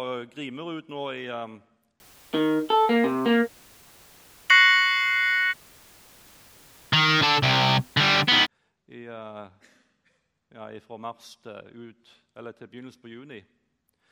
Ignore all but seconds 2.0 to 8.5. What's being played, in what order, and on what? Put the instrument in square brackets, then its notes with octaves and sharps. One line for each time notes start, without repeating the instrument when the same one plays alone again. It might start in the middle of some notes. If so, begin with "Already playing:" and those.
[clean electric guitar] D#3
A4
A#3
C3
A#3
[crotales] C#6 F#6 A#6 C7 C#7 F#7
[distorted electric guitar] D#3
D3 A4
C2 C3
D3 G3
D#3 B3